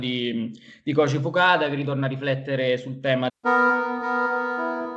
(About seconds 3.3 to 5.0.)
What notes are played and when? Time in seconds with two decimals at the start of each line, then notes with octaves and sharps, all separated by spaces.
3.45 B3 A#4
3.73 B3
4.02 B3 A#4
4.30 B3
4.57 E4